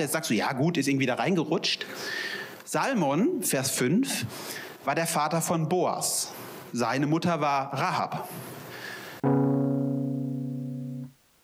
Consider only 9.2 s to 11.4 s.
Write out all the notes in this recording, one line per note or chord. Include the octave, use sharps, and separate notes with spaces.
C#3 B3 C#4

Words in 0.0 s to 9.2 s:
Jetzt sagst du, ja gut, ist irgendwie da reingerutscht. Salmon, Vers 5, war der Vater von Boas. Seine Mutter war Rahab.